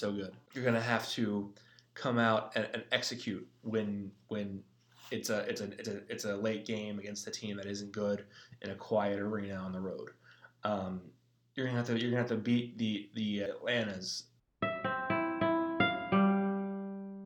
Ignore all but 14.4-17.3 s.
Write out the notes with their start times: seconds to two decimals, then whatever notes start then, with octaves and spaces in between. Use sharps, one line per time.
14.62 E5
14.84 C4
15.10 E4
15.41 E4
15.80 F5
16.12 G3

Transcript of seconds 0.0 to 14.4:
so good. You're going to have to come out and, and execute when when it's a it's a it's a it's a late game against a team that isn't good in a quiet arena on the road. Um, you're gonna have to you're gonna have to beat the the Atlantas.